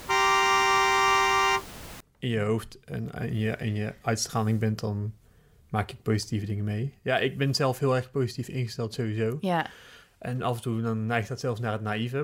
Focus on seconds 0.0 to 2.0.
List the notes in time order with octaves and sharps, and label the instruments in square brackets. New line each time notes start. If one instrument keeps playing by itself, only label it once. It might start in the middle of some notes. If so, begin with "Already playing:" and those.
[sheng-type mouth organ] G4 A#5 C6 D6 F6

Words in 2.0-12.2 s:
in je hoofd en in je, in je uitstraling bent, dan maak je positieve dingen mee. Ja, ik ben zelf heel erg positief ingesteld sowieso. ja. En af en toe dan neigt dat zelfs naar het naïeve.